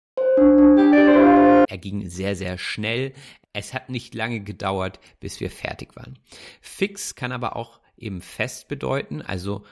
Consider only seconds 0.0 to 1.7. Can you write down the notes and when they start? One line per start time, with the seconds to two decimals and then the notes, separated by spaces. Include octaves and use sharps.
0.17 C5
0.37 D4
0.58 D4
0.77 D4 G4
0.93 D5
0.98 G4
1.08 C5
1.17 D4 E4
1.22 F4
1.37 C5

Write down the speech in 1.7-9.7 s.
er ging sehr, sehr schnell. Es hat nicht lange gedauert, bis wir fertig waren. Fix kann aber auch eben fest bedeuten. Also